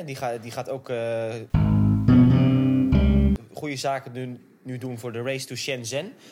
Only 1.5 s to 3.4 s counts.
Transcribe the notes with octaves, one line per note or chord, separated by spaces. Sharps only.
G#1
B2 F3 B3
G2 C3
C#2 G3